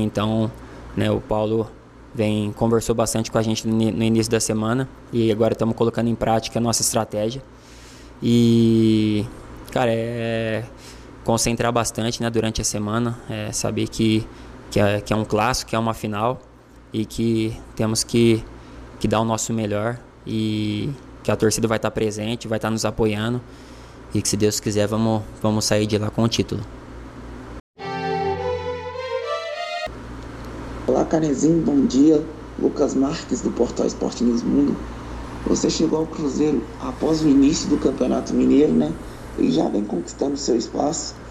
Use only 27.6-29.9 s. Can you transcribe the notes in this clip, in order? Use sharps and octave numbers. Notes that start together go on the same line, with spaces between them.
F2 C3 E3 G4 A4
A4 B4
A#4 C5
D5 E5
D#5 F5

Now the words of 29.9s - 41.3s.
Olá Canezinho, bom dia. Lucas Marques do Portal Esporte News Mundo. Você chegou ao Cruzeiro após o início do Campeonato Mineiro, né? E já vem conquistando seu espaço